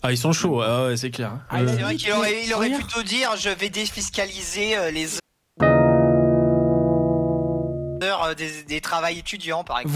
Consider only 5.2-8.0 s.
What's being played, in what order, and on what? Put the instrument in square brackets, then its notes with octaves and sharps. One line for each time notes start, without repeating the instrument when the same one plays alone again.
[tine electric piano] D#2 C#3 D#5 [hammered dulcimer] A#2 [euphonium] E3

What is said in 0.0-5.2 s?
Ah, ils sont chauds. Ah ouais, c'est clair. Ah, Euh, c'est vrai qu'il aurait, il aurait plutôt dire je vais défiscaliser euh, les